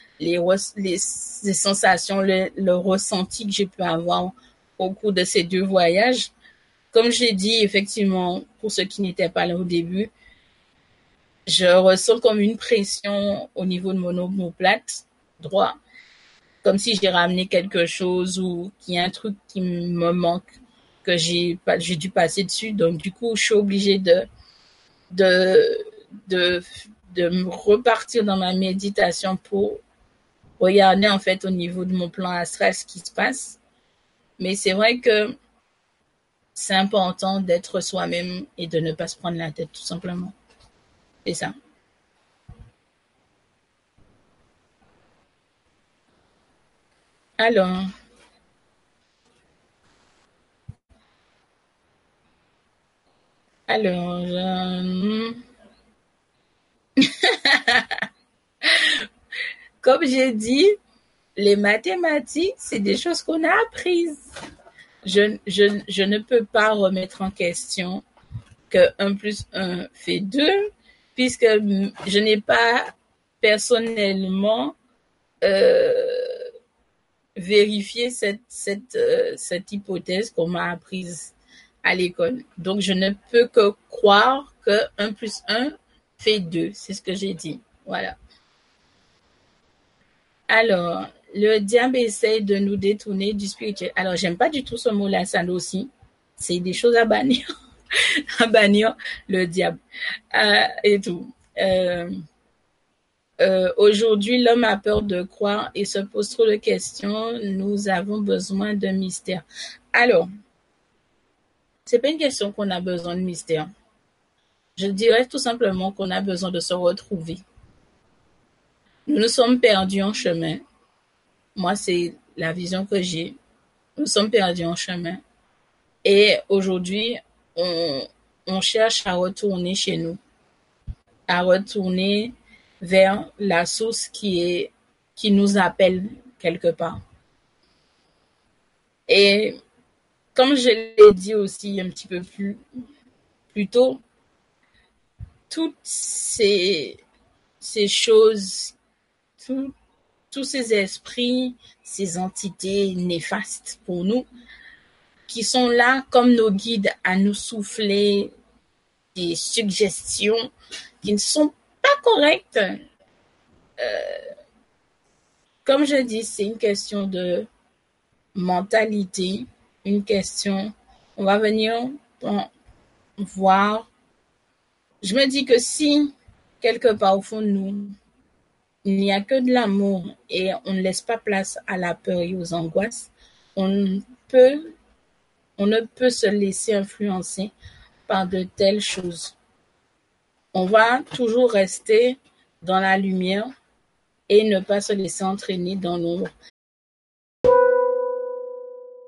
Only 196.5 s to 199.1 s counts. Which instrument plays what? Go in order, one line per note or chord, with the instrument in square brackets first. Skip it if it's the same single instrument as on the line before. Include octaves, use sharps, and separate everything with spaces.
[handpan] B4 C5